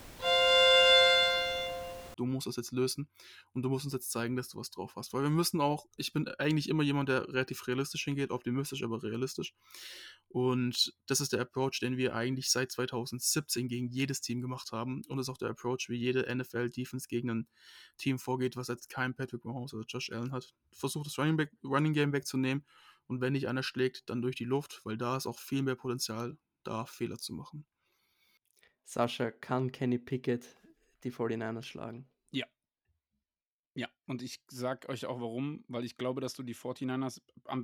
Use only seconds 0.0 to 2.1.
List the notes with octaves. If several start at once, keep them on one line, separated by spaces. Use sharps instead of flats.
C5 F5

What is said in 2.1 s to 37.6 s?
du musst das jetzt lösen und du musst uns jetzt zeigen, dass du was drauf hast. Weil wir müssen auch, ich bin eigentlich immer jemand, der relativ realistisch hingeht, optimistisch, aber realistisch. Und das ist der Approach, den wir eigentlich seit 2017 gegen jedes Team gemacht haben. Und das ist auch der Approach, wie jede NFL-Defense gegen ein Team vorgeht, was jetzt kein Patrick Mahomes oder Josh Allen hat. Versucht das Running, Back, Running Game wegzunehmen und wenn nicht einer schlägt, dann durch die Luft, weil da ist auch viel mehr Potenzial, da Fehler zu machen. Sascha, kann Kenny Pickett die 49ers schlagen. Ja. Ja, und ich sag euch auch warum, weil ich glaube, dass du die 49ers am